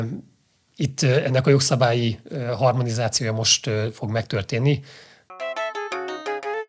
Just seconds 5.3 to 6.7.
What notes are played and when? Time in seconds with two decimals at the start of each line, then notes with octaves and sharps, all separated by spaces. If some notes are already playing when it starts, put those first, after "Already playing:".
Already playing: F#3
5.40 C4 E5
5.56 A4 E5
5.75 G#4 A4
5.91 C#3 F#4
6.08 D#4
6.26 C#3 G#4
6.43 C#3 G#4
6.54 A4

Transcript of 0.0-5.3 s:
itt ennek a jogszabályi harmonizációja most fog megtörténni